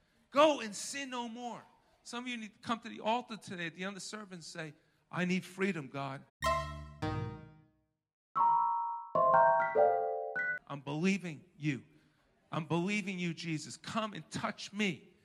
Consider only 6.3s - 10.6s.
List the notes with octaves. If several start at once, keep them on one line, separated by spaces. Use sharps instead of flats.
D2 E5 C6 A#6
B1 G#2 B2 D#3
A#5 B5 C#6 E6
C5 D#5 E5 C6 C#6
E5 G5 A#5 C#6 F6 G6
F6 B6
A4 C5 D5 F5 G5
F#6 B6